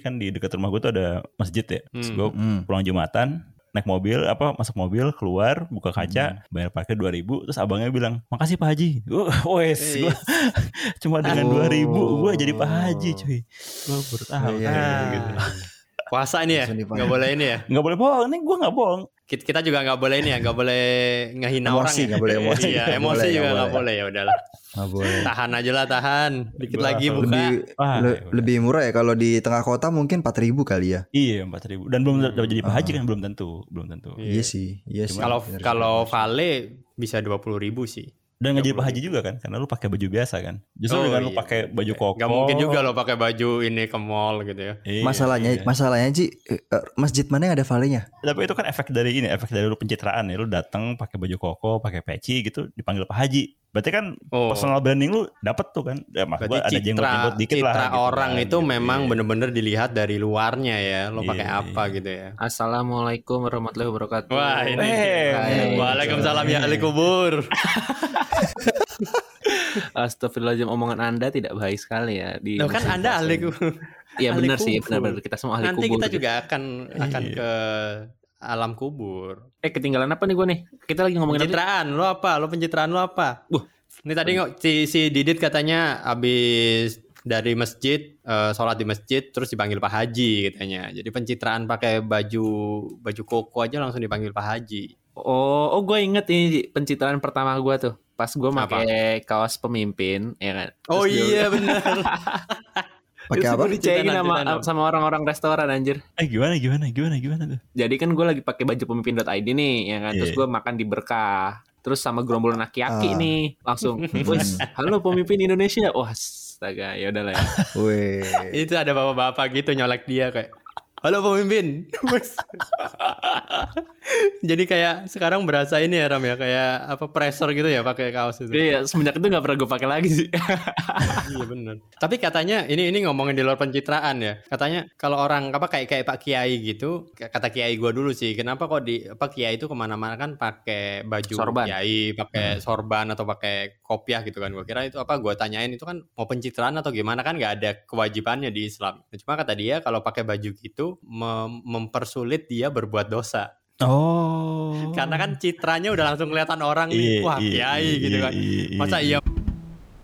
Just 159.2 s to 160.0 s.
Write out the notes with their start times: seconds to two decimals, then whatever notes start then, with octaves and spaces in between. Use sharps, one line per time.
159.26 E4
159.37 G#3
159.48 E3